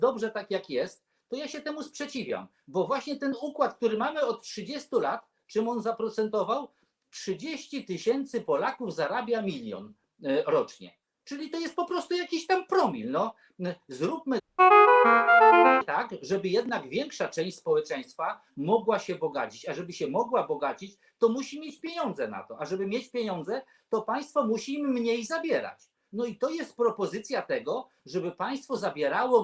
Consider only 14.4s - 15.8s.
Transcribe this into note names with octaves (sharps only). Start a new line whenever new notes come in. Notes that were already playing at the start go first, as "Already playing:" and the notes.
F#4
G#4
B4
A#3
F5
A4
F4
C4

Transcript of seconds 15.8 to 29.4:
tak, żeby jednak większa część społeczeństwa mogła się bogacić, a żeby się mogła bogacić, to musi mieć pieniądze na to, a żeby mieć pieniądze, to państwo musi im mniej zabierać. No i to jest propozycja tego, żeby państwo zabierało